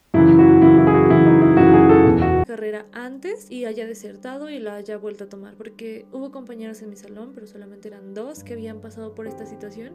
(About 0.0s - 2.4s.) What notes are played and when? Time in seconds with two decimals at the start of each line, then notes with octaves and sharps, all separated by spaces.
0.14 F#2 C#3 E3 E4
0.39 F#4
0.62 F#2 C#3 E3 E4
0.78 E4
0.87 G#4
0.94 F#4
1.10 F#2 C#3 E3 E4
1.26 D#4
1.41 E4
1.57 F#2 C#3 E3 F#4
1.73 G#4
1.89 A4
2.05 E2 B2
2.22 F#4